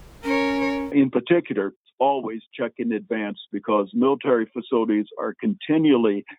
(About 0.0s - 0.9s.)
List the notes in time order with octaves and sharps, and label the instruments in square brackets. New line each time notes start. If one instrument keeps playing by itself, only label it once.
[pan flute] C#4 [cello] A#4 C#5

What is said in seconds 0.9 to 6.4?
in particular, always check in advance because military facilities are continually